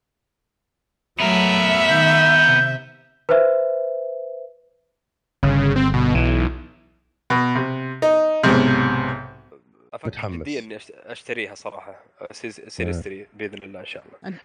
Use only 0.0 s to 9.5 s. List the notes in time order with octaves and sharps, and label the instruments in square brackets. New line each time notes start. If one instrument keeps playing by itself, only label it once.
[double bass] F#3 A3 [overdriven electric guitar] B3 A#4 [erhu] E5
[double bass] D#3 [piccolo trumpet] G6
[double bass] C3
[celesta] B4 C5 E5
[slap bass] G1 [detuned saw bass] C#3
[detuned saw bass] C4
B2
[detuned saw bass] B1 [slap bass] E3
[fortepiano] B2
C3
D#4
B1 G#2 C3